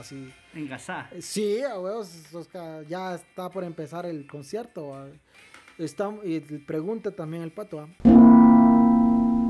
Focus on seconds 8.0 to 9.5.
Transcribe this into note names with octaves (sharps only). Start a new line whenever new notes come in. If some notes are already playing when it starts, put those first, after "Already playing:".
A#3 C4 E4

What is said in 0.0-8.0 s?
así. Engasá. Sí, a huevos, ya está por empezar el concierto. Está, y pregunta también el pato.